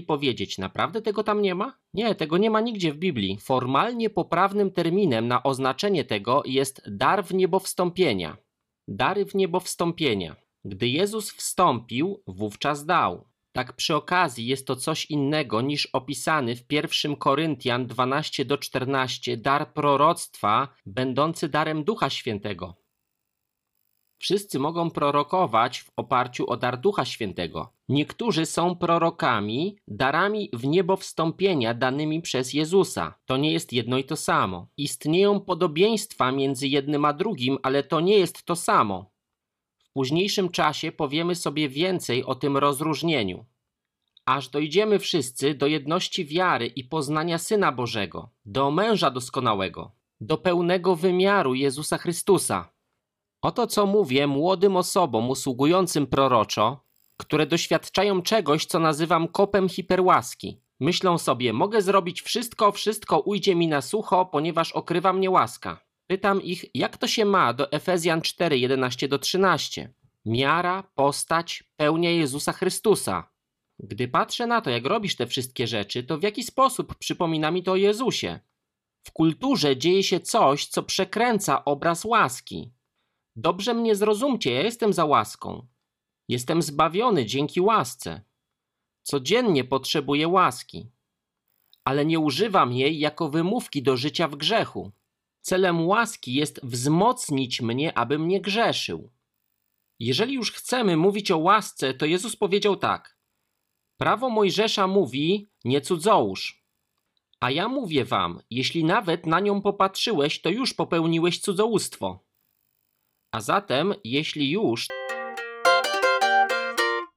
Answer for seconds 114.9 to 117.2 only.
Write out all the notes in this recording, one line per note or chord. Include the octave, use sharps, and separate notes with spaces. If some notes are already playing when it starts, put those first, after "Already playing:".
Already playing: G4 C5
A#3
A#3
G4 C5 F5
D5 G5
G4
C5 F5
A#3 D5 G5
A#3 C5 F5
F4 A#4 D5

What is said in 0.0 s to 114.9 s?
powiedzieć, naprawdę tego tam nie ma? Nie, tego nie ma nigdzie w Biblii. Formalnie poprawnym terminem na oznaczenie tego jest dar w niebo wstąpienia. Dary w niebo wstąpienia. Gdy Jezus wstąpił, wówczas dał. Tak przy okazji jest to coś innego niż opisany w 1 Koryntian 12 do 14 dar proroctwa, będący darem Ducha Świętego. Wszyscy mogą prorokować w oparciu o dar Ducha Świętego. Niektórzy są prorokami, darami w niebo wstąpienia danymi przez Jezusa. To nie jest jedno i to samo. Istnieją podobieństwa między jednym a drugim, ale to nie jest to samo. W późniejszym czasie powiemy sobie więcej o tym rozróżnieniu. Aż dojdziemy wszyscy do jedności wiary i poznania Syna Bożego, do męża doskonałego, do pełnego wymiaru Jezusa Chrystusa. Oto co mówię młodym osobom usługującym proroczo, które doświadczają czegoś, co nazywam kopem hiperłaski. Myślą sobie, mogę zrobić wszystko, wszystko ujdzie mi na sucho, ponieważ okrywa mnie łaska. Pytam ich, jak to się ma do Efezjan 4, 11-13. Miara, postać, pełnia Jezusa Chrystusa. Gdy patrzę na to, jak robisz te wszystkie rzeczy, to w jaki sposób przypomina mi to o Jezusie? W kulturze dzieje się coś, co przekręca obraz łaski. Dobrze mnie zrozumcie, ja jestem za łaską. Jestem zbawiony dzięki łasce. Codziennie potrzebuję łaski, ale nie używam jej jako wymówki do życia w grzechu. Celem łaski jest wzmocnić mnie, abym nie grzeszył. Jeżeli już chcemy mówić o łasce, to Jezus powiedział tak: Prawo Mojżesza mówi: Nie cudzołóż. A ja mówię wam, jeśli nawet na nią popatrzyłeś, to już popełniłeś cudzołóstwo. A zatem, jeśli już,